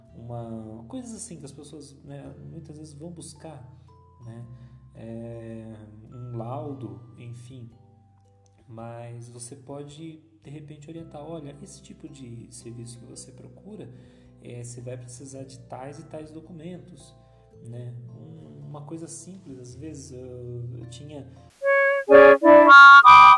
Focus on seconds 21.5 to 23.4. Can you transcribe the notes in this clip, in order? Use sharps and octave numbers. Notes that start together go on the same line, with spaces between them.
C#5
C#4 G#4 D5 G#5
D4 E4 D5
C#6 F6
G5 B5 D6 D#6